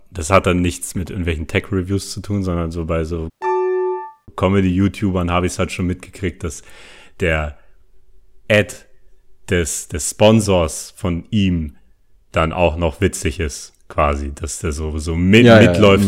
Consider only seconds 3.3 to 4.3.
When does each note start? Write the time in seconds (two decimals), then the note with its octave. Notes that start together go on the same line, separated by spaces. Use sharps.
3.42 F#4 A5 D6